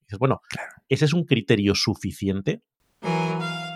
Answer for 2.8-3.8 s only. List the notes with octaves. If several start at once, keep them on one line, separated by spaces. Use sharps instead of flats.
E3 F#3 A#4 G#5
F5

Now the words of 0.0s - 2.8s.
dices, bueno, ese es un criterio suficiente